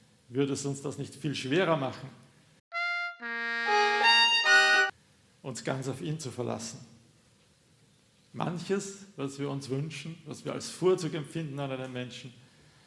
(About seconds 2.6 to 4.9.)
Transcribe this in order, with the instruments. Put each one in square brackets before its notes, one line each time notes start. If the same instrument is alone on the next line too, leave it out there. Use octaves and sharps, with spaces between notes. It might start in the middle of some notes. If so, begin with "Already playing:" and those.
[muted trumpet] F5
A#3
[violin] G#4
A#5
[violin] G4 F#6 [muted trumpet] D#5